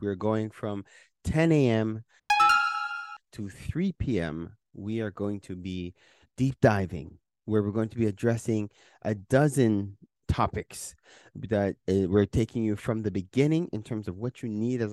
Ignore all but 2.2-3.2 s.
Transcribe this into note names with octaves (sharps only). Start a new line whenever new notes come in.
G#5
E6
F6